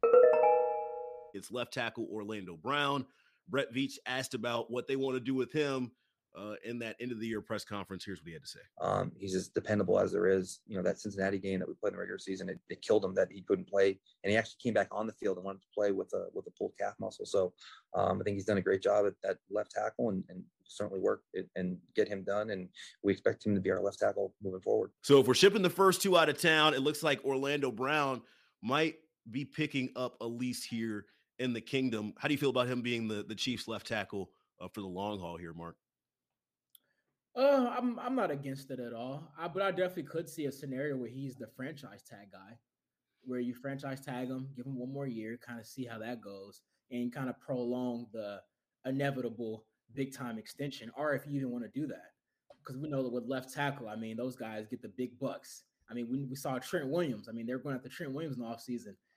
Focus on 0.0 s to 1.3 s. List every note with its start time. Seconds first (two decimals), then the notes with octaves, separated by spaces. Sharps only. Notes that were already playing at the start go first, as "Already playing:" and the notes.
0.03 A#4
0.13 B4
0.23 D#5
0.33 A#5
0.43 G#5